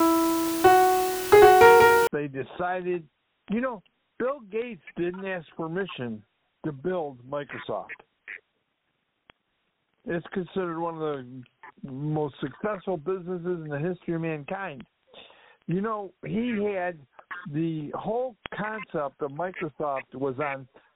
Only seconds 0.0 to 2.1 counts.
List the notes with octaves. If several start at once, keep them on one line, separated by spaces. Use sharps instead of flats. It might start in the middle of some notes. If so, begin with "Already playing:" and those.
Already playing: E4
F#4
G#4
F#4
A#4
A#4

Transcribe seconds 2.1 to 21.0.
They decided you know, Bill Gates didn't ask permission to build Microsoft. It's considered one of the most successful businesses in the history of mankind. You know, he had the whole concept of Microsoft was on